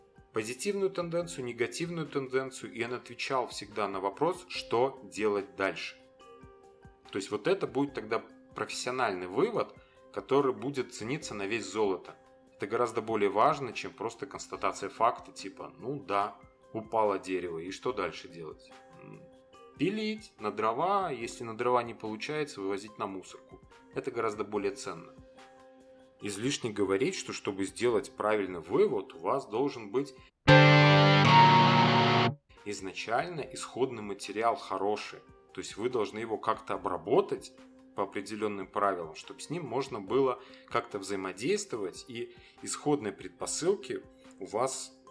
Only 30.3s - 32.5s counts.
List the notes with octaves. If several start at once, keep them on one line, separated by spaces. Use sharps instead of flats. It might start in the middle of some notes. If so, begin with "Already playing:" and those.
D3 G3 D4 C5
A#2 F#3 A#5 C#6